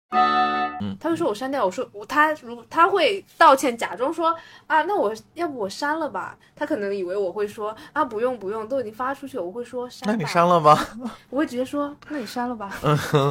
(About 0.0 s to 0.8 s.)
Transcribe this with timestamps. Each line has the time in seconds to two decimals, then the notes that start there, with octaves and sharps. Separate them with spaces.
0.12 D2 E5 F#5 A5 D#6